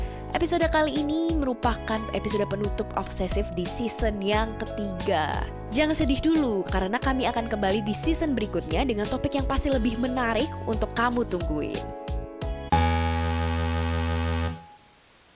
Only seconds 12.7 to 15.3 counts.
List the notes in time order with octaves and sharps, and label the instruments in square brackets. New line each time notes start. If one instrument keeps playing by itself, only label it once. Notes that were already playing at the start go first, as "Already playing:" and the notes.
[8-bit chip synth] E2 [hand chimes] G#5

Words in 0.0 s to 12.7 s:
Episode kali ini merupakan episode penutup Obsessive di season yang ketiga. Jangan sedih dulu, karena kami akan kembali di season berikutnya dengan topik yang pasti lebih menarik untuk kamu tungguin